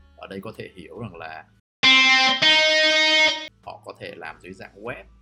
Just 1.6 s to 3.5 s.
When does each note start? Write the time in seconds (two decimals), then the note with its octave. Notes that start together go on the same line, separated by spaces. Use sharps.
1.84 C4
2.43 D#4